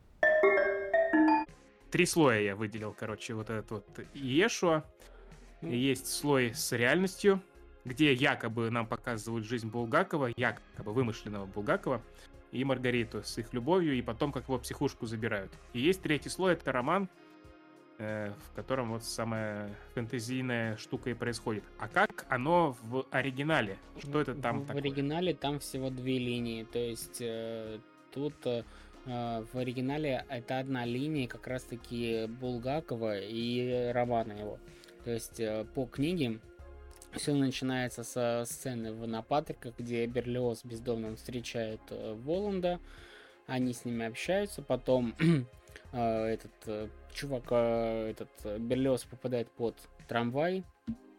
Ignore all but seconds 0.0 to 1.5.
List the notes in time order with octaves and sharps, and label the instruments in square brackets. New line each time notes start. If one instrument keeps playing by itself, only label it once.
[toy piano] D#5
G4
D5
E5
D#4
A5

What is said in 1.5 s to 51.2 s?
три слоя я выделил, короче, вот этот вот Иешуа. Есть слой с реальностью, где якобы нам показывают жизнь Булгакова, якобы вымышленного Булгакова, и Маргариту с их любовью, и потом как его психушку забирают. И есть третий слой, это роман, Э, в котором вот самая фэнтезийная штука и происходит. А как оно в оригинале? Что это там В такое? оригинале там всего две линии, то есть э, тут э, в оригинале это одна линия как раз-таки Булгакова и романа его. То есть э, по книге все начинается со сцены в Напатриках, где Берлиоз бездомным встречает э, Воланда, они с ними общаются, потом э, этот чувак, этот Берлиоз попадает под трамвай,